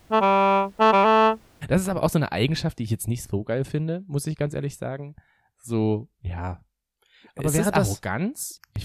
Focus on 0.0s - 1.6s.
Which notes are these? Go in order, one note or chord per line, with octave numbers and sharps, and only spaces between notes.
A3
G3
A3
G3
A3